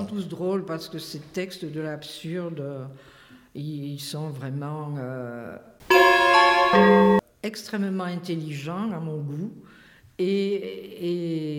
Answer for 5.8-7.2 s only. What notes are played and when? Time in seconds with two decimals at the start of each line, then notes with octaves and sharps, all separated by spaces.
5.90 F4 F#4 C#5 C6 E7
6.34 A5 C#6
6.73 G3 G#4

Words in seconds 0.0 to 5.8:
sont tous drôles parce que ces textes de l'absurde, euh, ils sont vraiment euh,